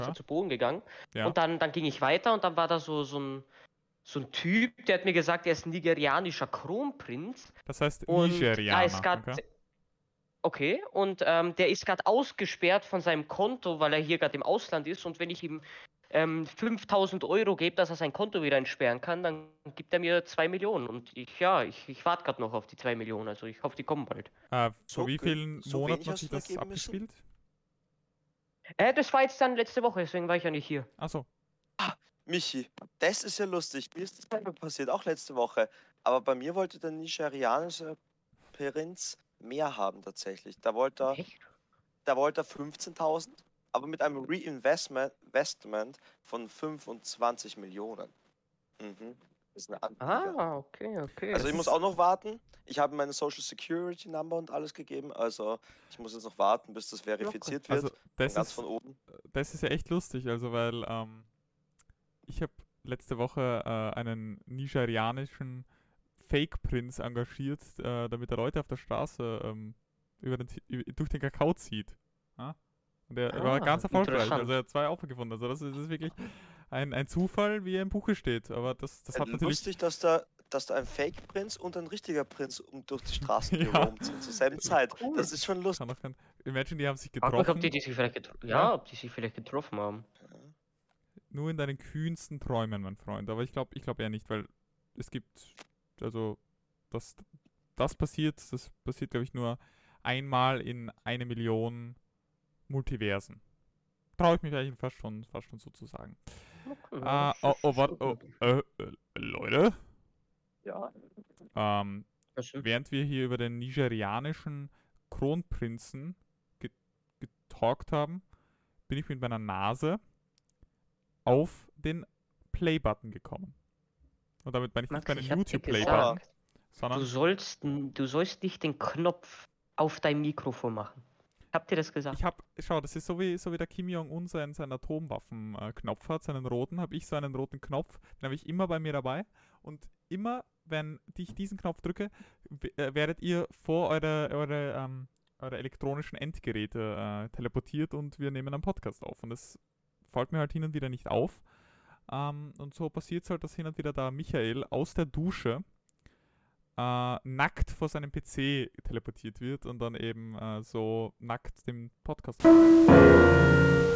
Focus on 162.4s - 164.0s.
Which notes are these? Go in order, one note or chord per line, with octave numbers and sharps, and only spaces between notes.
E4 D5
E2 C#3 F3 A#4 B4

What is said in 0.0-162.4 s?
Okay. er zu Boden gegangen. Ja. Und dann, dann ging ich weiter und dann war da so, so, ein, so ein Typ, der hat mir gesagt, er ist nigerianischer Kronprinz. Das heißt Und Nigerianer. da ist grad, okay? okay, und ähm, der ist gerade ausgesperrt von seinem Konto, weil er hier gerade im Ausland ist. Und wenn ich ihm ähm, 5000 Euro gebe, dass er sein Konto wieder entsperren kann, dann gibt er mir 2 Millionen. Und ich, ja, ich, ich warte gerade noch auf die 2 Millionen. Also ich hoffe, die kommen bald. Äh, So vor wie vielen so Monaten hat sich das abgespielt? Äh, das war jetzt dann letzte Woche, deswegen war ich ja nicht hier. Achso, Michi, das ist ja lustig. Mir ist das selber passiert, auch letzte Woche. Aber bei mir wollte der nigerianische Prinz mehr haben tatsächlich. Da wollte er, Echt? da wollte er 15.000, aber mit einem Reinvestment Investment von 25 Millionen. Mhm. Das ist eine Anliga. Ah, okay, okay. Also ich muss auch noch warten. Ich habe meine Social Security Number und alles gegeben. Also ich muss jetzt noch warten, bis das verifiziert wird. also das ganz ist, von oben. das ist ja echt lustig, also weil ähm, ich habe letzte Woche äh, einen nigerianischen Fake-Prinz engagiert, äh, damit er Leute auf der Straße ähm, über den, durch den Kakao zieht. Ja? Und er, er war Ah, ganz erfolgreich, also er hat zwei Opfer gefunden. Also das ist, das ist wirklich ein, ein Zufall, wie er im Buche steht. Aber das, das hat Äh, natürlich Lustig, dass da, dass da ein Fake-Prinz und ein richtiger Prinz um durch die Straßen Ja. gerommt sind zur selben Zeit. Cool. Das ist schon lustig. kann auch kein, Imagine, die haben sich Frag mich, ob getroffen. die, die sich vielleicht getroffen Ja. ja, ob die sich vielleicht getroffen haben. Nur in deinen kühnsten Träumen, mein Freund. Aber ich glaube ich glaub eher nicht, weil es gibt, also, das, das passiert, das passiert, glaube ich, nur einmal in eine Million Multiversen. Traue ich mich eigentlich fast schon, fast schon so zu sagen. Okay, Ah, ja, oh, oh, ist warte, oh, okay. äh, äh, Leute, Ja. ähm, während wir hier über den nigerianischen Kronprinzen ge getalkt haben, bin ich mit meiner Nase auf den Play-Button gekommen. Und damit meine ich nicht Max, meinen ich hab dir YouTube-Play-Button, gesagt, du sondern sollst, du sollst nicht den Knopf auf dein Mikrofon machen. Habt ihr das gesagt? ich habe, schau, das ist so wie, so wie der Kim Jong-un seinen, seinen Atomwaffen-Knopf hat, seinen roten, habe ich so einen roten Knopf, den habe ich immer bei mir dabei. Und immer, wenn ich diesen Knopf drücke, äh, werdet ihr vor eure, eure, ähm, eure elektronischen Endgeräte äh, teleportiert und wir nehmen einen Podcast auf. Und das fällt mir halt hin und wieder nicht auf. Ähm, und so passiert es halt, dass hin und wieder da Michael aus der Dusche äh, nackt vor seinem PC teleportiert wird und dann eben äh, so nackt den Podcast